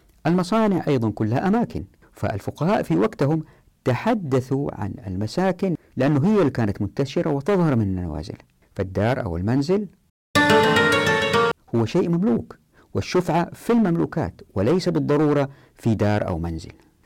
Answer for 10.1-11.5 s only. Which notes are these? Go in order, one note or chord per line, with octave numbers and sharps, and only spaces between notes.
D4
A3
C4
A#4
C#5
A4
C#5
A#3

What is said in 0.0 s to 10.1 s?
المصانع أيضا كلها أماكن. فالفقهاء في وقتهم تحدثوا عن المساكن لأنه هي اللي كانت منتشرة وتظهر من النوازل. فالدار أو المنزل